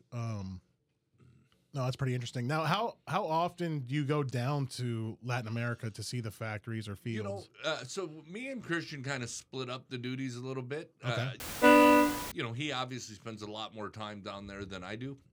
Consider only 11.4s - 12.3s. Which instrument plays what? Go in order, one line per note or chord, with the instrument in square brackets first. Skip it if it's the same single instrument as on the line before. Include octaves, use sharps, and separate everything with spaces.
[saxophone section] B3 D4